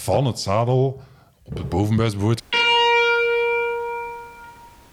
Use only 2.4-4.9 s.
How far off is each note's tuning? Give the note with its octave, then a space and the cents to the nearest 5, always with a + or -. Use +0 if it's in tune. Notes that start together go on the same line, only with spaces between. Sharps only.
A#4 +20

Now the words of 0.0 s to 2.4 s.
van het zadel op het bovenbuis bijvoorbeeld